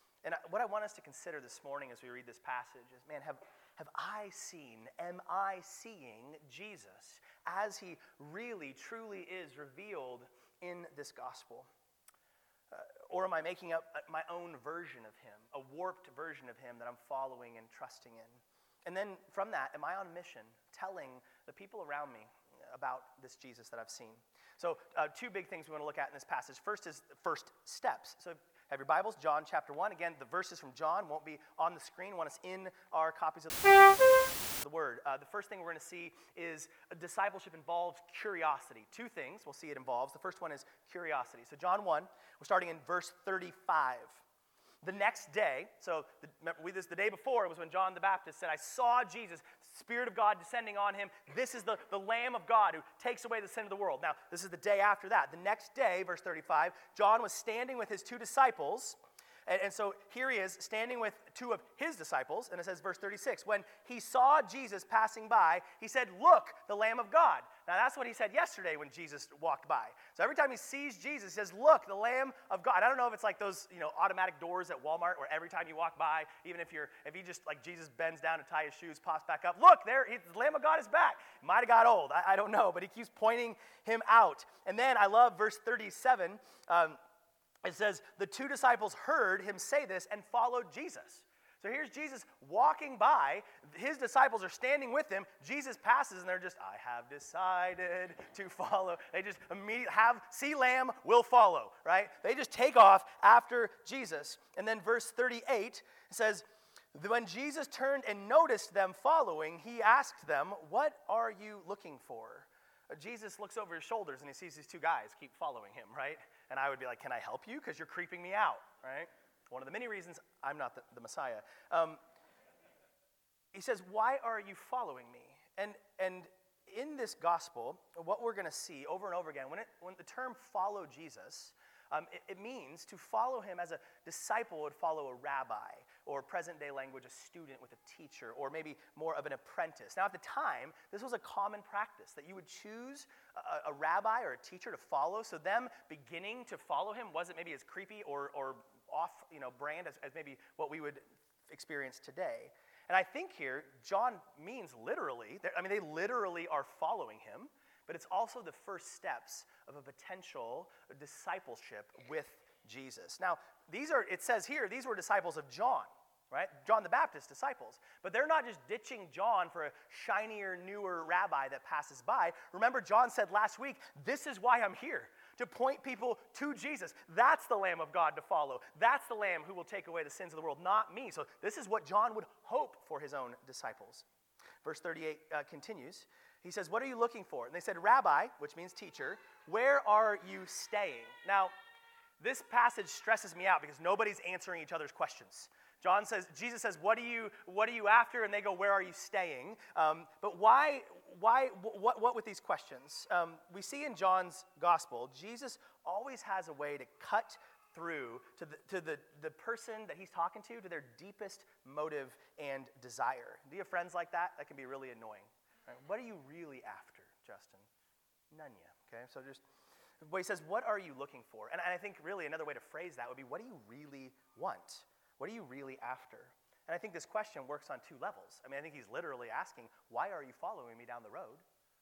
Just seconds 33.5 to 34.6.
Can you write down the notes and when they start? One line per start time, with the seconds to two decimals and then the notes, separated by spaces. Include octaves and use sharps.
33.64 G4
34.00 C5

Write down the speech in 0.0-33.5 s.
And what I want us to consider this morning as we read this passage is man, have, have I seen, am I seeing Jesus as he really, truly is revealed in this gospel? Uh, or am I making up my own version of him, a warped version of him that I'm following and trusting in? And then from that, am I on mission telling the people around me about this Jesus that I've seen? So, uh, two big things we want to look at in this passage. First is first steps. So, have your Bibles, John chapter 1. Again, the verses from John won't be on the screen, us in our copies of